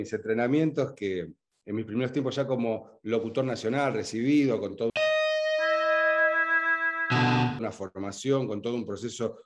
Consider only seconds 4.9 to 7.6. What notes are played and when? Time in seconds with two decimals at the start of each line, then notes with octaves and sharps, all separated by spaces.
4.97 D#5
5.60 E4
7.11 B2 D3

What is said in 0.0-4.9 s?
mis entrenamientos que en mis primeros tiempos ya como locutor nacional, recibido, con toda